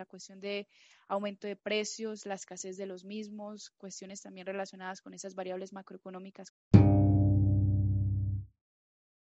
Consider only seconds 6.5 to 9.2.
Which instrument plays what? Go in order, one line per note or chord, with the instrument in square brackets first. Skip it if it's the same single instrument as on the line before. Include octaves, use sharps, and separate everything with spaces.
[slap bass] C2 G2 A#2 C#3